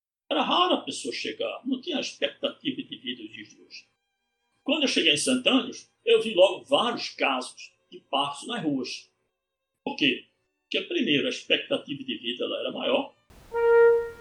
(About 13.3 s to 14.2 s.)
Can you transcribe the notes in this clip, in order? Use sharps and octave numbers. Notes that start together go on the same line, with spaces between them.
A#4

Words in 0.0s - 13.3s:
Era raro a pessoa chegar, não tinha expectativa de vida de hoje. Quando eu cheguei em Santana, eu vi logo vários casos de partos nas ruas. Por quê? Porque, primeiro, a expectativa de vida ela era maior,